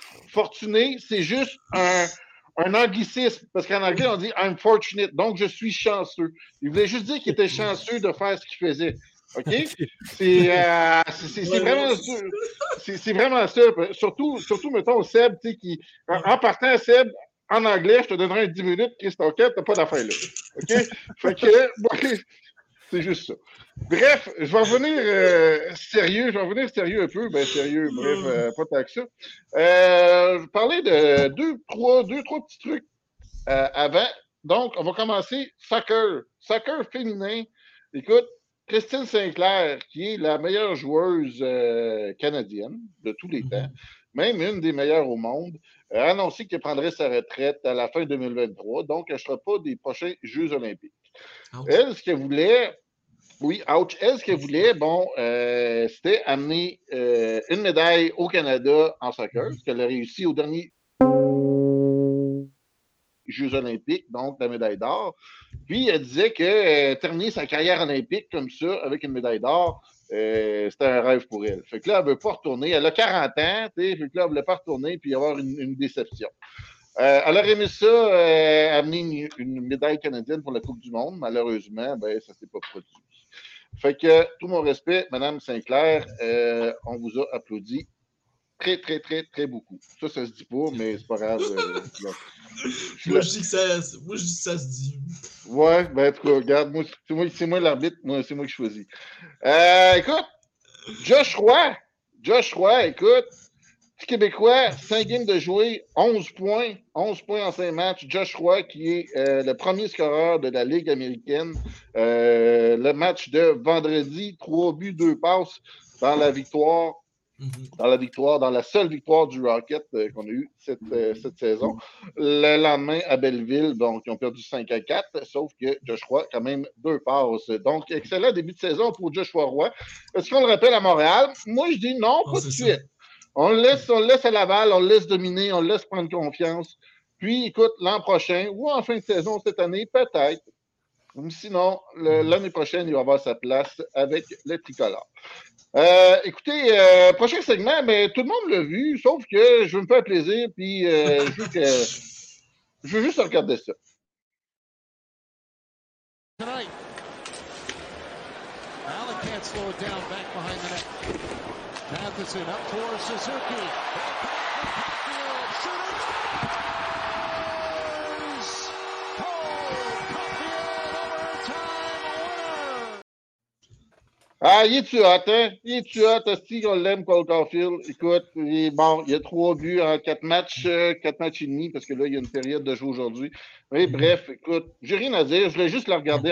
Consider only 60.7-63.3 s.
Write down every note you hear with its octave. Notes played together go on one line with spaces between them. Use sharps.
C#3 C4